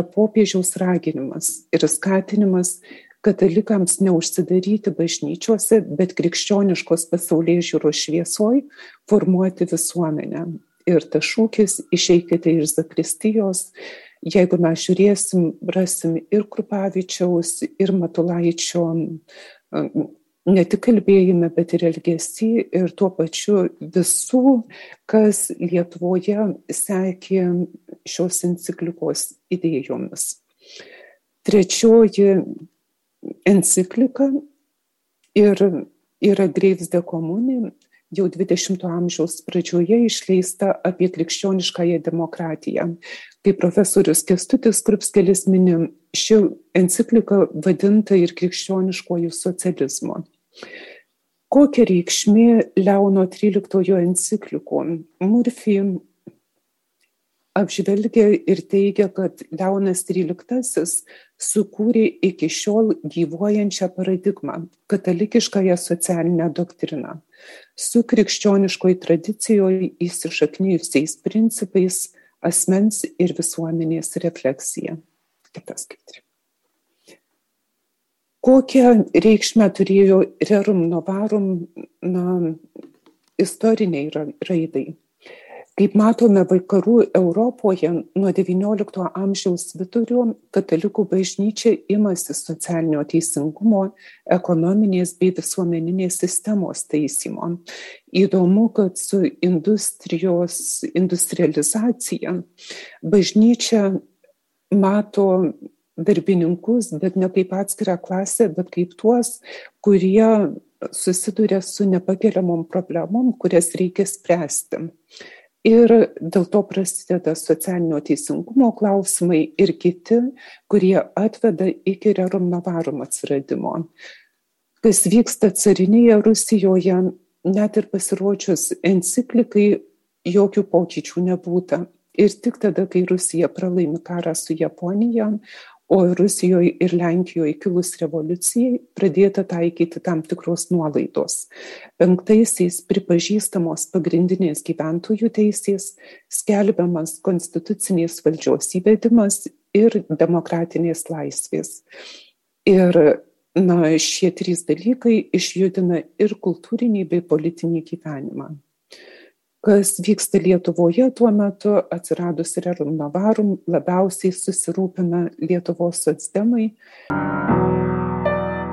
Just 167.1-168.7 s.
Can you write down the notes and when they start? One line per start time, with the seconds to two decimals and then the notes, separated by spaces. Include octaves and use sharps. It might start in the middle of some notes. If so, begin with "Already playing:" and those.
Already playing: A1 G2 D3 F#3
167.48 E2 B2 F#3
168.25 D5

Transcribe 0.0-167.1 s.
popiežiaus raginimas ir skatinimas katalikams neužsidaryti bažnyčiose, bet krikščioniškos pasaulyje žiūros šviesoj formuoti visuomenę. Ir tas šūkis išeikite iš zakristijos, jeigu mes žiūrėsim, rasim ir Krupavičiaus, ir Matulaičio ne tik kalbėjime, bet ir elgesy ir tuo pačiu visų, kas Lietuvoje sekė šios enciklikos idėjomis. Trečioji enciklika ir yra Greivis de Komunė, jau 20-ojo amžiaus pradžioje išleista apie krikščioniškąją demokratiją. Kaip profesorius Kestutis Krupskelis minim, ši enciklika vadinta ir krikščioniškojų socializmo. Kokia reikšmė Leono XIII enciklikų? Murphy apžvelgia ir teigia, kad Leonas XIII sukūrė iki šiol gyvuojančią paradigmą- katalikiškąją socialinę doktriną su krikščioniškoj tradicijoje įsišaknyjusiais principais asmens ir visuomenės refleksija. Kitas skaitri kokią reikšmę turėjo rerum novarum na, istoriniai raidai. Kaip matome, vakarų Europoje nuo XIX amžiaus vidurio katalikų bažnyčia imasi socialinio teisingumo, ekonominės bei visuomeninės sistemos taisymo. Įdomu, kad su industrijos industrializacija bažnyčia mato darbininkus, bet ne kaip atskirą klasę, bet kaip tuos, kurie susiduria su nepakeliamom problemom, kurias reikia spręsti. Ir dėl to prasideda socialinio teisingumo klausimai ir kiti, kurie atveda iki rerum navarum atsiradimo. Kas vyksta carinėje Rusijoje, net ir pasirodžius enciklikai, jokių pokyčių nebūta. Ir tik tada, kai Rusija pralaimi karą su Japonija, o Rusijoje ir Lenkijoje kilus revoliucijai pradėta taikyti tam tikros nuolaidos. Penktaisiais pripažįstamos pagrindinės gyventojų teisės, skelbiamas konstitucinės valdžios įvedimas ir demokratinės laisvės. Ir na, šie trys dalykai išjudina ir kultūrinį bei politinį gyvenimą kas vyksta Lietuvoje tuo metu atsiradus Rerum Navarum labiausiai susirūpina Lietuvos socdemai,